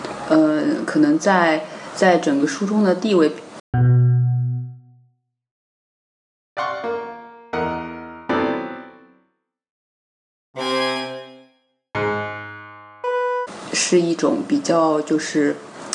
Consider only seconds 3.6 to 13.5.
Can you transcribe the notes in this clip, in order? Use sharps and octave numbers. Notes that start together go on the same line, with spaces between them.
B2
D5 F5 F#5 C6 C#6
A#3
E2 A#4 D#5 F#5
F#3 B3 C4 E4 A4 D5
C3 C4 G#5
G#2
B4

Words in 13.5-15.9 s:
是一种比较就是